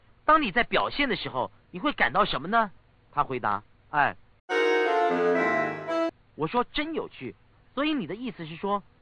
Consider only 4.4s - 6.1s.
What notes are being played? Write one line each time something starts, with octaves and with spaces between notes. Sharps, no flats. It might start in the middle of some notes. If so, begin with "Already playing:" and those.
D#4 E4 F#4 G#4 A#4 C5
D4 F4 A4
F2
D#2 G#2 E4 F4 E5
E4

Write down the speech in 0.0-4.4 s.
当你在表现的时候，你会感到什么呢？他回答：爱。